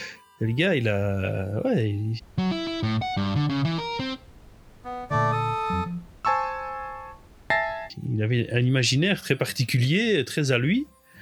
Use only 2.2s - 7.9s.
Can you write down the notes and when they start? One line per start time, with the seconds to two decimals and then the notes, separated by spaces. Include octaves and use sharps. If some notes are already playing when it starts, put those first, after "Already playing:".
2.38 F#3
2.51 E4
2.67 E4
2.83 A2
3.02 F#5
3.17 G2
3.36 D3
3.50 C#3
3.65 E3
3.78 A#4
3.99 C4
4.85 B3
5.10 A#2 D3 A3 D5
5.32 A4 D#6
5.70 F2 F#3
5.86 F3
6.25 C5 G#5 A5 C#6 E6
7.50 E5 G#5 A5 A6 A#6 C7